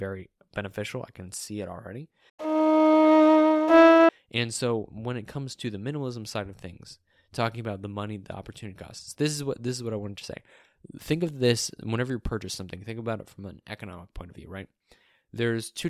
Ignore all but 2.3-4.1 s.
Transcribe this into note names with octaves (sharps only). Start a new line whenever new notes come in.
D#4
E4